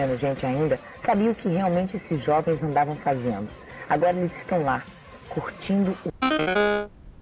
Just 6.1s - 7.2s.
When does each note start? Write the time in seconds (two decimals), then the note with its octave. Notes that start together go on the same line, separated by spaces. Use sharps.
6.22 C4
6.31 D#4
6.39 D#3
6.47 F#3
6.55 G#3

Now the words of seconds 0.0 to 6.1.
menos gente ainda sabia o que realmente esses jovens andavam fazendo. Agora eles estão lá, curtindo o